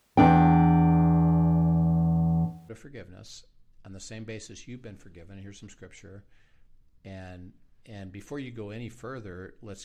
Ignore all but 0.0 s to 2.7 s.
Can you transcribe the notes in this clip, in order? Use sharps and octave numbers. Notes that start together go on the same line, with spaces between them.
E2 D4 G5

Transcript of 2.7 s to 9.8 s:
to forgiveness on the same basis you've been forgiven. Here's some scripture, and and before you go any further, let's